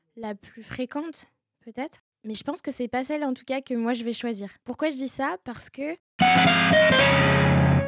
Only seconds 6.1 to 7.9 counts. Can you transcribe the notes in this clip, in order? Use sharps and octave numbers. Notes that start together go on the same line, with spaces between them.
G#2 F3 C4 F#5
F#5
F5
D#5
C5
F2 C#3 G#3 C#5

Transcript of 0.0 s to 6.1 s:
la plus fréquente peut-être. Mais je pense que c'est pas celle en tout cas que moi je vais choisir. Pourquoi je dis ça? Parce que